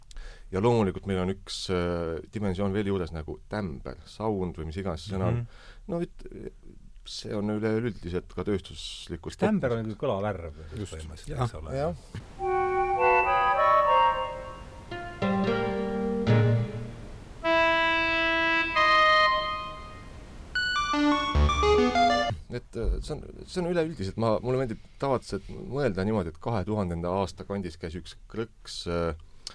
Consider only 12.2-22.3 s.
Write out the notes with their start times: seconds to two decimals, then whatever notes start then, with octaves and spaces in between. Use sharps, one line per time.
12.39 F#4 G5
12.96 F#4 B4 F5 A5
13.25 C#5 G5 B5 D#6
13.56 D5 D#5 C#6 E6
13.86 C5 A#5 C#6
14.91 F4
15.22 G3 C5
15.44 G3 A#3
16.27 A#2 D3 G#3
17.44 E4
18.75 D#5 C6
20.55 F#6
20.76 D6
20.93 D4
21.12 C#6
21.35 D2
21.49 D6
21.63 G#4
21.78 B3
21.95 F5
22.10 D5